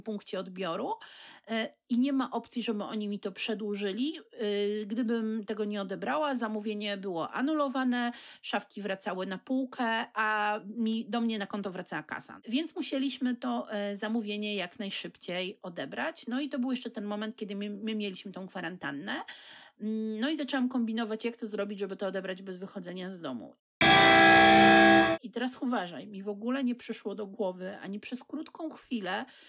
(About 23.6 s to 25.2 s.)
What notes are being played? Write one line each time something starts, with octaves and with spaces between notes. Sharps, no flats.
E4 G4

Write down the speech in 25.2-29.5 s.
I teraz uważaj, mi w ogóle nie przyszło do głowy ani przez krótką chwilę,